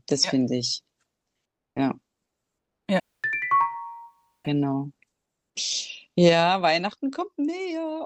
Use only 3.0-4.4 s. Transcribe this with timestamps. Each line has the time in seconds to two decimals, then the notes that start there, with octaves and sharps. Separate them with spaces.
3.24 A6
3.33 D7
3.42 B6
3.51 C#6
3.61 A#5